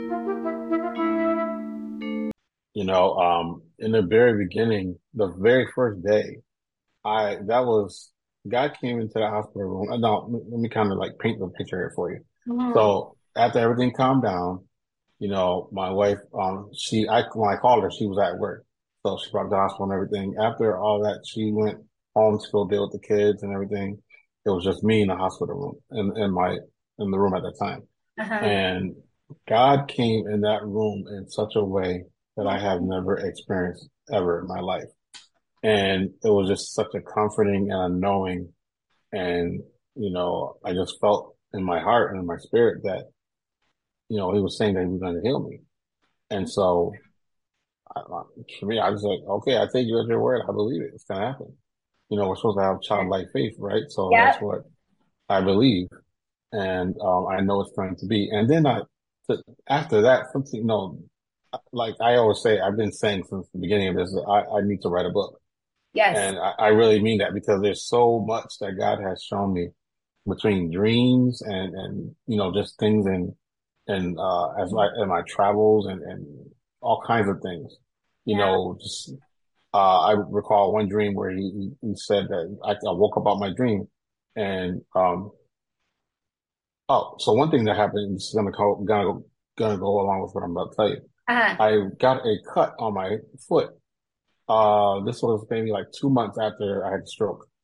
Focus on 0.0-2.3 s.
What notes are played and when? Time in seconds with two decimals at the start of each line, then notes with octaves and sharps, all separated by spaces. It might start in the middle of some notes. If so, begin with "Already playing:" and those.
Already playing: A#3 E4 A#4
0.08 F4
0.25 G4
0.43 E4
0.70 E4
0.82 F4
0.95 A3 D4 E4 F4
2.01 A3 D4 A4 C5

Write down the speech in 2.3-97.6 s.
You know, um, in the very beginning, the very first day, I, that was, God came into the hospital room. Now, let me kind of like paint the picture here for you. Mm-hmm. So after everything calmed down, you know, my wife, um, she, I, when I called her, she was at work. So she brought the hospital and everything. After all that, she went home to go deal with the kids and everything. It was just me in the hospital room in, in my, in the room at that time. Uh-huh. And God came in that room in such a way that I have never experienced ever in my life. And it was just such a comforting and a knowing. And, you know, I just felt in my heart and in my spirit that, you know, he was saying that he was going to heal me. And so I, for me, I was like, okay, I take you at your word. I believe it. It's going to happen. You know, we're supposed to have childlike faith, right? So Yeah. that's what I believe. And, um, I know it's going to be. And then I, after that, something, you know, like I always say, I've been saying since the beginning of this, I, I need to write a book. Yes. And I, I really mean that because there's so much that God has shown me between dreams and, and, you know, just things and, and, uh, as my, in my travels and, and all kinds of things, you Yeah. know, just, uh, I recall one dream where he, he, said that I, I woke up out my dream and, um, oh, so one thing that happened, is gonna go, gonna go, gonna go along with what I'm about to tell you. Uh-huh. I got a cut on my foot. Uh, this was maybe like two months after I had the stroke.